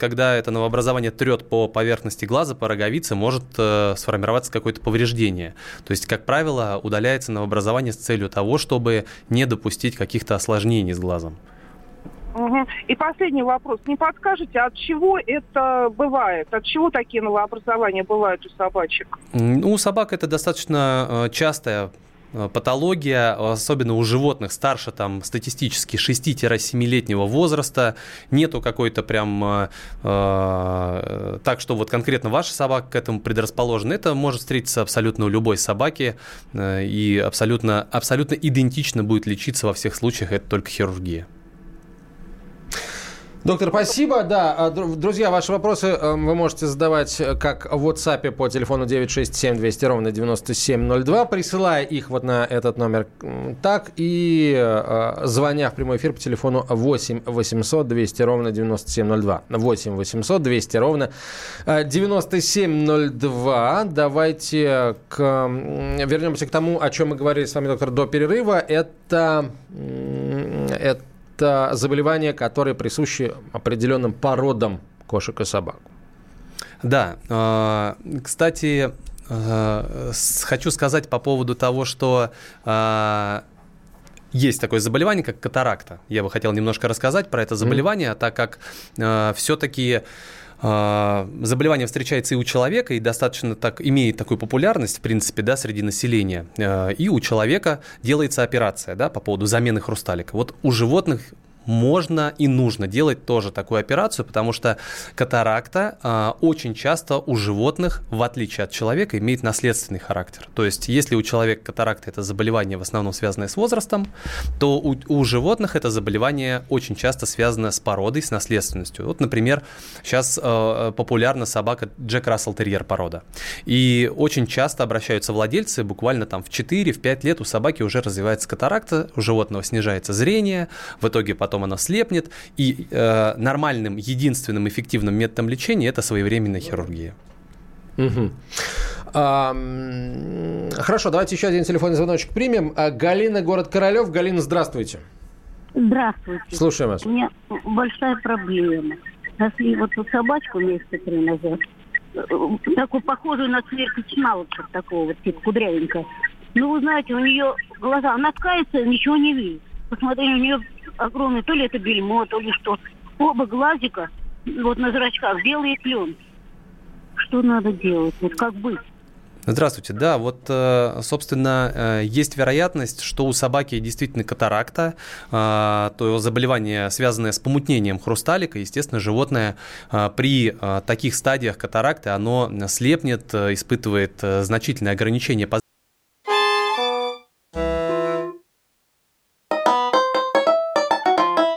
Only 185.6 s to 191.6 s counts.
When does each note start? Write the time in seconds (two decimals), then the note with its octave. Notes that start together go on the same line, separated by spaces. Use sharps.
186.27 G#4 A5 C6
186.78 B3 D6
187.55 C2 E3
187.89 F4
189.51 D#5
189.66 B3
189.93 C5
190.14 C5
190.35 C#5
190.47 E5
190.76 D5
190.91 A5
191.06 F#4
191.18 F3
191.37 E4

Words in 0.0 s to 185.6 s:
когда это новообразование трет по поверхности глаза, по роговице, может э, сформироваться какое-то повреждение. То есть, как правило, удаляется новообразование с целью того, чтобы не допустить каких-то осложнений с глазом. Угу. И последний вопрос. Не подскажете, от чего это бывает? От чего такие новообразования бывают у собачек? Ну, у собак это достаточно э, частая патология, особенно у животных старше там статистически 6-7-летнего возраста, нету какой-то прям э, э, так, что вот конкретно ваша собака к этому предрасположена. Это может встретиться абсолютно у любой собаки э, и абсолютно, абсолютно идентично будет лечиться во всех случаях, это только хирургия. Доктор, спасибо. Да, дру- друзья, ваши вопросы э, вы можете задавать э, как в WhatsApp по телефону 967 200 ровно 9702, присылая их вот на этот номер так, и э, звоня в прямой эфир по телефону 8 800 200 ровно 9702. 8 800 200 ровно э, 9702. Давайте к, вернемся к тому, о чем мы говорили с вами, доктор, до перерыва. Это, это это заболевания, которые присущи определенным породам кошек и собак. Да, э, кстати, э, хочу сказать по поводу того, что э, есть такое заболевание, как катаракта. Я бы хотел немножко рассказать про это заболевание, так как все-таки э, заболевание встречается и у человека, и достаточно так имеет такую популярность, в принципе, да, среди населения. Э, и у человека делается операция, да, по поводу замены хрусталика. Вот у животных можно и нужно делать тоже такую операцию, потому что катаракта э, очень часто у животных, в отличие от человека, имеет наследственный характер. То есть, если у человека катаракта это заболевание в основном связанное с возрастом, то у, у животных это заболевание очень часто связано с породой, с наследственностью. Вот, например, сейчас э, популярна собака Джек Рассел Терьер порода. И очень часто обращаются владельцы, буквально там в 4-5 лет у собаки уже развивается катаракта, у животного снижается зрение, в итоге потом потом она слепнет. И э, нормальным, единственным эффективным методом лечения это своевременная хирургия. Угу. А, хорошо, давайте еще один телефонный звоночек примем. А, Галина, город Королев. Галина, здравствуйте. Здравствуйте. Слушаем вас. У меня большая проблема. Нашли вот эту собачку месяца три назад. Такую похожую на цверку чмалочек такого вот, типа кудрявенькая. Ну, вы знаете, у нее глаза, она ткается, ничего не видит. Посмотрели, у нее огромный, то ли это бельмо, то ли что. Оба глазика, вот на зрачках, белые пленки. Что надо делать? Вот как быть? Здравствуйте. Да, вот, э, собственно, э, есть вероятность, что у собаки действительно катаракта, э, то заболевание, связанное с помутнением хрусталика. Естественно, животное при таких стадиях катаракты, оно слепнет, испытывает значительное ограничение по